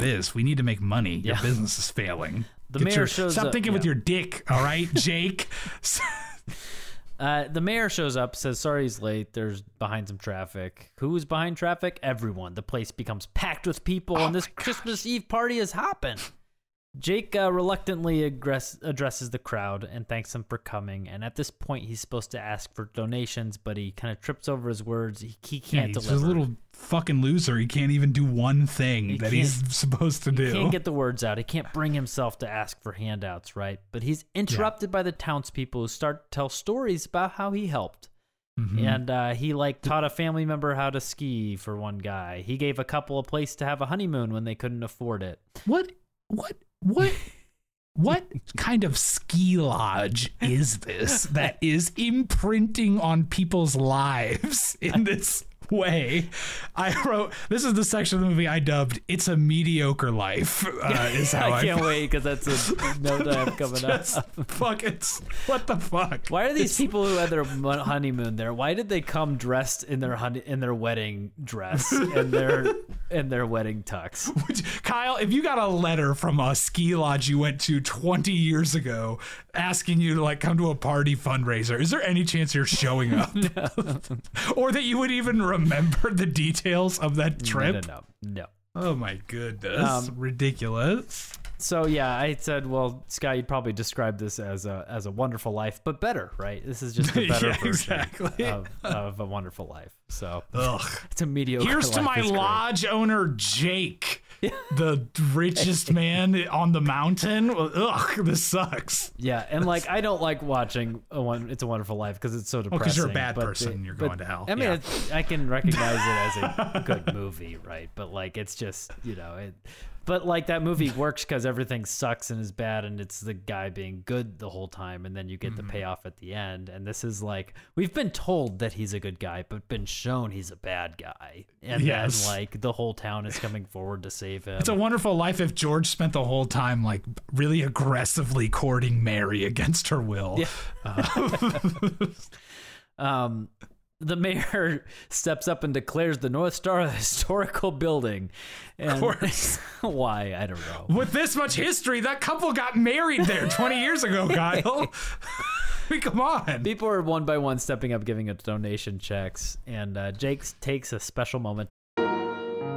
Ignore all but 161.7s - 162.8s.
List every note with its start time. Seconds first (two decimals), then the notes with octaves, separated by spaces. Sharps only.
161.97 G#2 F#3 A#3 A#4
162.61 C#3